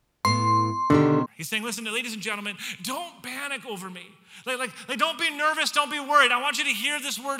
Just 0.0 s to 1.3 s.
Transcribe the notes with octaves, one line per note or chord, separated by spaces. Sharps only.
A2 B3 C6
B2 D3 D#3 G4